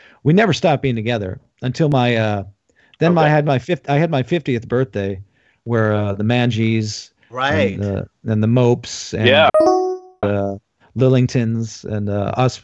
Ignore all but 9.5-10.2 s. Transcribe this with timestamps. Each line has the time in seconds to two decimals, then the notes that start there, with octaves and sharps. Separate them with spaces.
9.54 D#5
9.60 E4
9.66 F#4